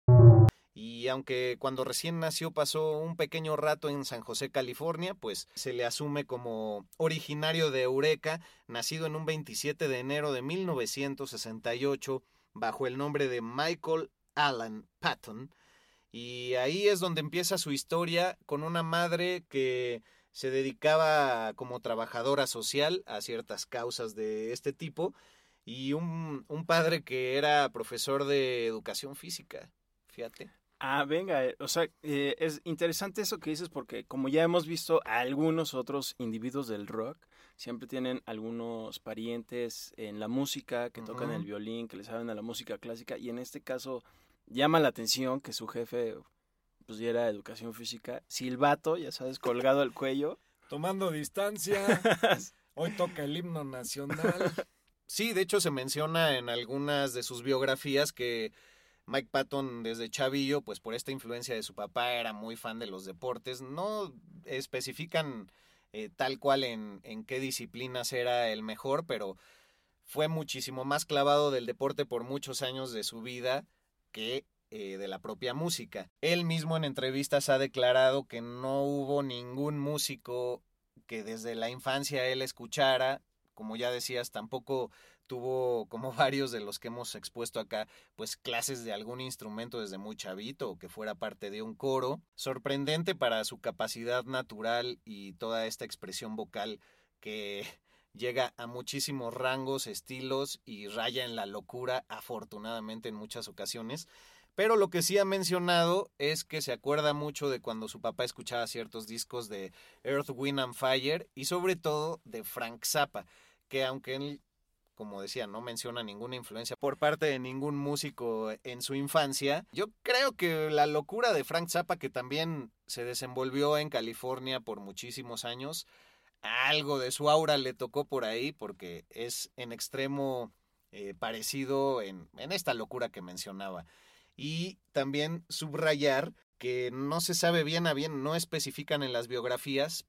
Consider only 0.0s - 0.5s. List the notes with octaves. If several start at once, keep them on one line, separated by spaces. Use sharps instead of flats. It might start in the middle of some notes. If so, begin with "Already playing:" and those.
B2
A#2
A2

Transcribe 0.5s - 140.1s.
y aunque cuando recién nació pasó un pequeño rato en San José, California, pues se le asume como originario de Eureka, nacido en un 27 de enero de 1968 bajo el nombre de Michael Alan Patton, y ahí es donde empieza su historia con una madre que se dedicaba como trabajadora social a ciertas causas de este tipo y un, un padre que era profesor de educación física, fíjate. Ah, venga, eh, o sea, eh, es interesante eso que dices porque como ya hemos visto a algunos otros individuos del rock, siempre tienen algunos parientes en la música, que tocan el violín, que le saben a la música clásica y en este caso llama la atención que su jefe pues diera educación física, silbato, ya sabes, colgado al cuello. Tomando distancia. Hoy toca el himno nacional. Sí, de hecho se menciona en algunas de sus biografías que Mike Patton desde chavillo, pues por esta influencia de su papá, era muy fan de los deportes. No especifican eh, tal cual en, en qué disciplinas era el mejor, pero fue muchísimo más clavado del deporte por muchos años de su vida que eh, de la propia música. Él mismo en entrevistas ha declarado que no hubo ningún músico que desde la infancia él escuchara, como ya decías, tampoco tuvo, como varios de los que hemos expuesto acá, pues clases de algún instrumento desde muy chavito o que fuera parte de un coro. Sorprendente para su capacidad natural y toda esta expresión vocal que llega a muchísimos rangos, estilos y raya en la locura, afortunadamente en muchas ocasiones. Pero lo que sí ha mencionado es que se acuerda mucho de cuando su papá escuchaba ciertos discos de Earth, Wind and Fire y sobre todo de Frank Zappa, que aunque él, como decía, no menciona ninguna influencia por parte de ningún músico en su infancia, yo creo que la locura de Frank Zappa, que también se desenvolvió en California por muchísimos años, algo de su aura le tocó por ahí porque es en extremo eh, parecido en, en esta locura que mencionaba. Y también subrayar que no se sabe bien a bien, no especifican en las biografías,